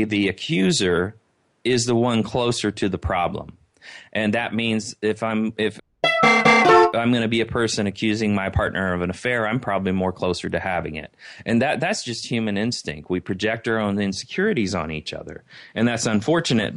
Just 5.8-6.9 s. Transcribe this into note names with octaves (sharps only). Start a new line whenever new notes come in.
E5
A3
A3
F4 A4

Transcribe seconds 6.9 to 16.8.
I'm going to be a person accusing my partner of an affair, I'm probably more closer to having it. And that that's just human instinct. We project our own insecurities on each other, and that's unfortunate,